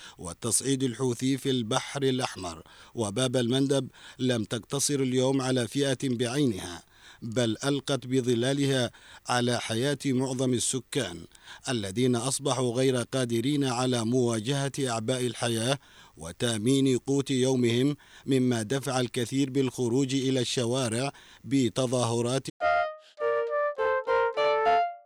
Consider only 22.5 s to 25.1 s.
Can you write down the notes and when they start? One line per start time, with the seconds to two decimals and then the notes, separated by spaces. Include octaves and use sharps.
22.62 D#5 F5
23.20 A#4 D5
23.49 D5
23.78 A4 C5
24.07 A#4 C5
24.37 A4 D5
24.65 F5